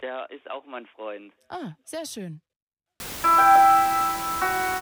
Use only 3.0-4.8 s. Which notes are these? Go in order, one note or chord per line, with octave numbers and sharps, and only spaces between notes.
E4
G5
E5
F#4